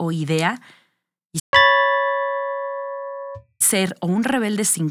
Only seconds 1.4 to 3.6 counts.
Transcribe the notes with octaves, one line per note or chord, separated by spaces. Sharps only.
C#5 B5 A6